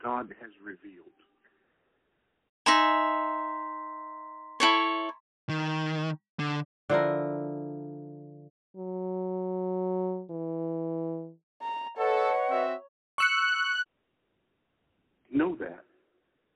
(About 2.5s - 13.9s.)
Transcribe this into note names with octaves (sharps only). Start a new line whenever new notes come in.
D#4 E5 G#5 A#5 C6 B6
E4 A4 C#5
D#3
D3
D3 F3 E4 A#4
F#3
E3
A#5
A4 B4 C#5 D#5 F#5
C4 F#4 E5
C#6 E6 F#6 C#7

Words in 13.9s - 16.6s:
Know that.